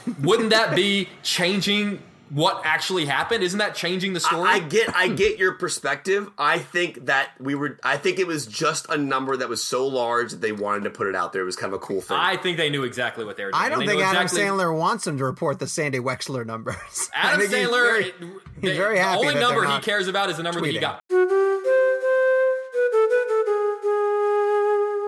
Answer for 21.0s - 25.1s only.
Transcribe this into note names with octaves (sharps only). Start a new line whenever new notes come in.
F#4
G4
C5
C5
B4
A4
B4
A4
G#4
G#4